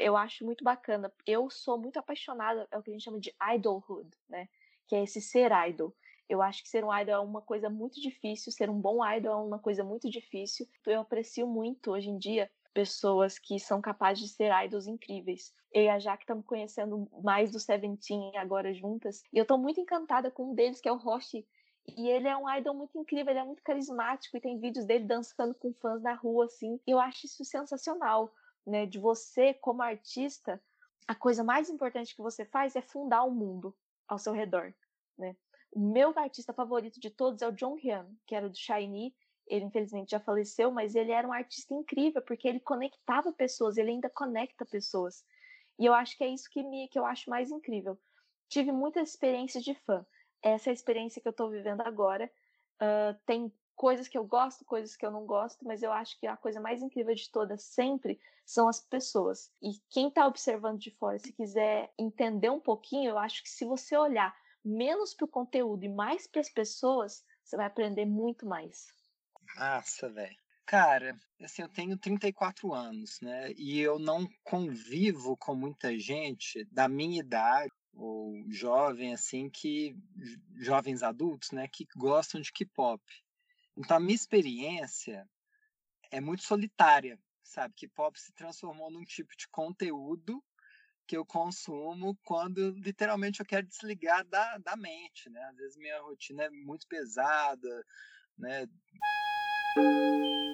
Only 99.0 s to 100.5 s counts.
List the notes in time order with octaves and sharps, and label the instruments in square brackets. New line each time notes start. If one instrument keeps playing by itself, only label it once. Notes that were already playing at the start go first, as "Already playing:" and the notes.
[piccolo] G#5
[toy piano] D4 A4 C5 [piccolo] G#5
[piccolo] G7